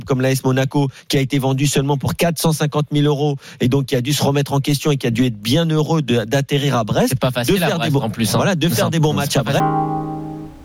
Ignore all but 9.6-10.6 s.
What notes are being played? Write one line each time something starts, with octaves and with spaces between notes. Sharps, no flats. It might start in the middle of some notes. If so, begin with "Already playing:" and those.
Already playing: D#3 G#3 C#4 G4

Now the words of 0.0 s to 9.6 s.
comme l'AS Monaco, qui a été vendu seulement pour 450 000 euros, et donc qui a dû se remettre en question et qui a dû être bien heureux de- d'atterrir à Brest, C'est pas facile de faire à Brest des bons- en plus. hein. voilà, de faire des bons matchs à Brest.